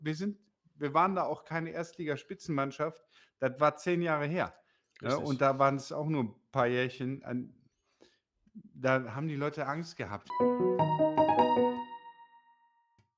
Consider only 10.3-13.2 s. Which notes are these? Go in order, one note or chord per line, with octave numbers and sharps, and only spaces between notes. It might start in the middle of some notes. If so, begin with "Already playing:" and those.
Already playing: B5
B3
F#3
D#3 A#5
D#4
D#4 A#5
G#5
B3 A#5
B3